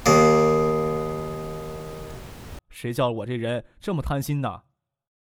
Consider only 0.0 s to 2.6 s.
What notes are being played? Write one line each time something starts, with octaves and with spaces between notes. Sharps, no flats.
D#2 A#3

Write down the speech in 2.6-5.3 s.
谁叫我这人这么贪心呢？